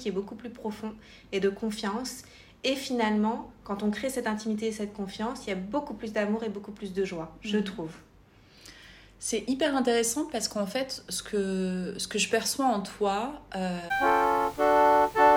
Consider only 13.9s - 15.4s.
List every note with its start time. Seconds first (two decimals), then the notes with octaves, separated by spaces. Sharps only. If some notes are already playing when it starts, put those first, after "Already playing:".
Already playing: G5
14.01 C#4 F4 A4
14.58 D4 F#4 A4
15.15 D4 F#4 A4 A5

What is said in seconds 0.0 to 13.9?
qui est beaucoup plus profond et de confiance. Et finalement, quand on crée cette intimité et cette confiance, il y a beaucoup plus d'amour et beaucoup plus de joie, je trouve. C'est hyper intéressant parce qu'en fait, ce que, ce que je perçois en toi, euh,